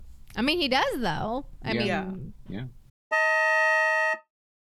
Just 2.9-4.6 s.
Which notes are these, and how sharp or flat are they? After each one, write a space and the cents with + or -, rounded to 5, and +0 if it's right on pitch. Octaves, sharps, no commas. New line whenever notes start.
D#5 +25 A5 +30